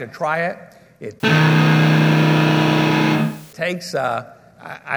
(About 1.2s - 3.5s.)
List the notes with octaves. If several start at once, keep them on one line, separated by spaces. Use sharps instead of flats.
D#3 A3